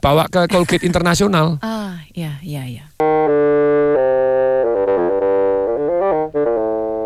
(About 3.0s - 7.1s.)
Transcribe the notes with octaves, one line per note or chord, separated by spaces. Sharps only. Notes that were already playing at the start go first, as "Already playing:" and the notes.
Already playing: D#3
D3
C3
A#2
G2
G2
F2
G2
G2
A#2
D3
F3
G3
D#3
D3
A#2
A2